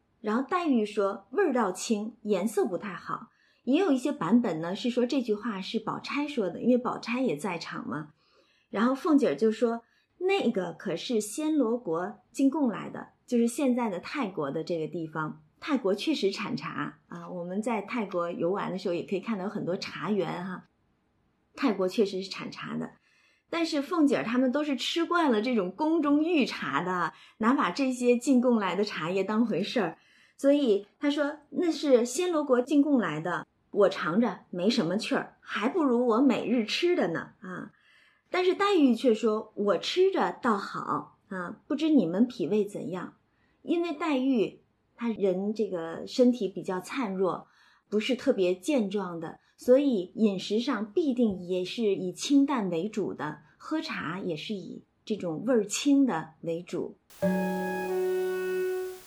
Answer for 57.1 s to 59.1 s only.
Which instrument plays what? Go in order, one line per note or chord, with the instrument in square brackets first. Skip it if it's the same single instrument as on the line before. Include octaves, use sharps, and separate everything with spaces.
[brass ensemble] G1 A2 G#5 [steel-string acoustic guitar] F#3 [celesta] D5
[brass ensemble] F#4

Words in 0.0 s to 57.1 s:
然后黛玉说味儿倒轻，颜色不太好。也有一些版本呢是说这句话是宝钗说的，因为宝钗也在场嘛。然后凤姐就说那个可是暹罗国进贡来的，就是现在的泰国的这个地方。泰国确实产茶啊，我们在泰国游玩的时候也可以看到很多茶园哈。泰国确实是产茶的。但是凤姐儿他们都是吃惯了这种宫中御茶的，哪把这些进贡来的茶叶当回事儿？所以他说那是暹罗国进贡来的，我尝着没什么趣儿，还不如我每日吃的呢啊！但是黛玉却说，我吃着倒好啊，不知你们脾胃怎样？因为黛玉她人这个身体比较孱弱，不是特别健壮的。所以饮食上必定也是以清淡为主的，喝茶也是以这种味儿轻的为主。